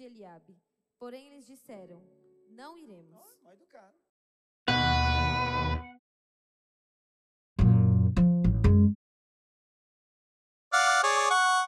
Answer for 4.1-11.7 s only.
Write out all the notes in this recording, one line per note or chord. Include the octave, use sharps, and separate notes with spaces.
D#2 B2 B4 F#5
F#2 A#2
F3
A1
F#2 G#3
D5 F5 F#5
G#4 C#5 D5
F#5 C#6